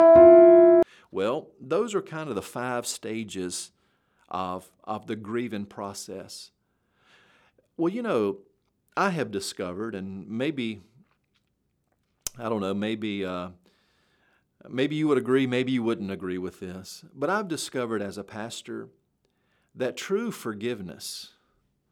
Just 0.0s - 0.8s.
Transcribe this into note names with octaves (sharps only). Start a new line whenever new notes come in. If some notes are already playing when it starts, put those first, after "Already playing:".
Already playing: E4
F4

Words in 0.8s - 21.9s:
Well, those are kind of the five stages of, of the grieving process. Well, you know, I have discovered, and maybe, I don't know, maybe, uh, maybe you would agree, maybe you wouldn't agree with this, but I've discovered as a pastor that true forgiveness,